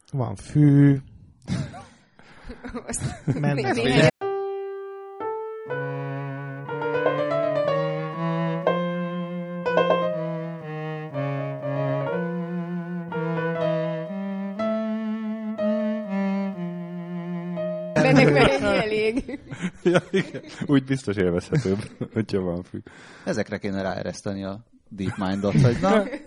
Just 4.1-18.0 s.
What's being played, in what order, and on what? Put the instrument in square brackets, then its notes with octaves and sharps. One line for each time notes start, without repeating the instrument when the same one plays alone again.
[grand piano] G4
A4
[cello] C#3 [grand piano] B4
[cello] D3 [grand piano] A#4
[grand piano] A#4
B4
C5
D5
E5
D#5
D5
[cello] D#3 [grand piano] C#5
[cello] E3
[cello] F3 [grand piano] C5
[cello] F3 [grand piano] B4
[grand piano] C5
C5
D#5
[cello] E3
D#3
[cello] C#3 [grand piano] D5
[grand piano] D#5
[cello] C#3 [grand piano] D5
[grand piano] D#5
D#5
C#5
A#4
[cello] F3 [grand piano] B4
[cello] E3 [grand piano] A#4
[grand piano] B4
E5
[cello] E3 [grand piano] D#5
[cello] G3
[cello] A3 [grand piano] E5
[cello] A3 [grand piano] D#5
[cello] G3
F3
[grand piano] D#5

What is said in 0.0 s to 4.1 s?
Van fű, Mennek